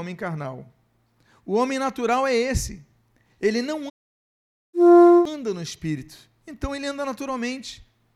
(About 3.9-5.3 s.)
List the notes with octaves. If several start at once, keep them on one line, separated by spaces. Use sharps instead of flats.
F4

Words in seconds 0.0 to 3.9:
homem carnal. O homem natural é esse. Ele não